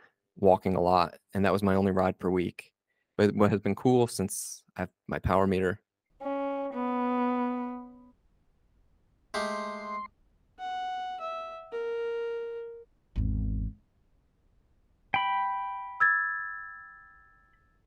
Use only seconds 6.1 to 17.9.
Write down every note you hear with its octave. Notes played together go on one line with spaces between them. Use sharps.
C#4
B3
G#3 A3 G4 C6
F#5
E5
A#4
G#1 E2
G5 B5
E6 G#6 A6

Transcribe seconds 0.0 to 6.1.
walking a lot. And that was my only ride per week. But what has been cool since I have my power meter